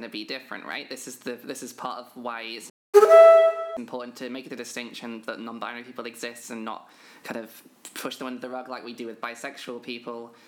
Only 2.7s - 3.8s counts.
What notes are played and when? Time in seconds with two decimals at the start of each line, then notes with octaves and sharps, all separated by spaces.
2.94 G#4
3.01 A4
3.07 E5